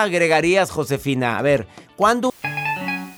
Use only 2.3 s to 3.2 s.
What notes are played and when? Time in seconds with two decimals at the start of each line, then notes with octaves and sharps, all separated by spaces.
2.44 D3 G#5
2.57 G#5
2.65 A5
2.76 F#3 C#4
2.88 G#5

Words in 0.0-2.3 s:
agregarías, Josefina? A ver, ¿cuándo